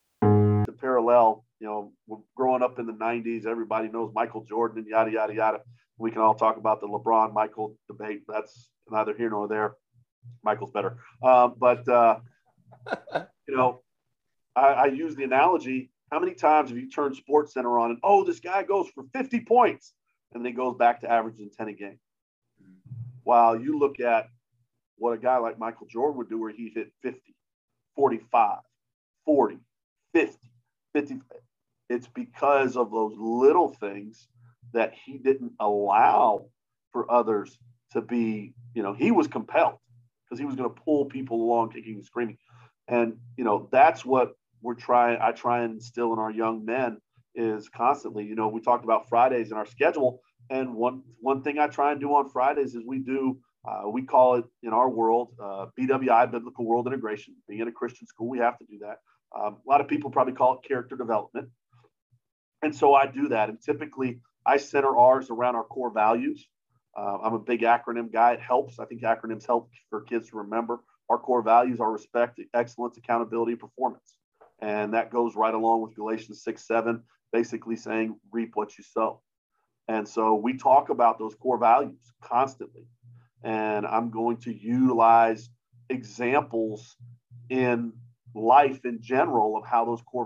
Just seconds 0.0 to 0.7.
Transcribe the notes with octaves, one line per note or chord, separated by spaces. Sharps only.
G#2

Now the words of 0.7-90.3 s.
the parallel. You know, growing up in the '90s, everybody knows Michael Jordan and yada yada yada. We can all talk about the LeBron Michael debate. That's neither here nor there. Michael's better, uh, but. Uh, you know, I, I use the analogy. How many times have you turned Sports Center on and oh, this guy goes for 50 points, and then he goes back to averaging 10 a game? While you look at what a guy like Michael Jordan would do, where he hit 50, 45, 40, 50, 50. It's because of those little things that he didn't allow for others to be, you know, he was compelled because he was going to pull people along kicking and screaming. And, you know, that's what we're trying, I try and instill in our young men is constantly, you know, we talked about Fridays in our schedule. And one, one thing I try and do on Fridays is we do, uh, we call it in our world, uh, BWI, Biblical World Integration. Being in a Christian school, we have to do that. Um, a lot of people probably call it character development. And so I do that. And typically I center ours around our core values. Uh, I'm a big acronym guy. It helps. I think acronyms help for kids to remember. Our core values are respect, excellence, accountability, performance. And that goes right along with Galatians 6 7, basically saying, reap what you sow. And so we talk about those core values constantly. And I'm going to utilize examples in life in general of how those core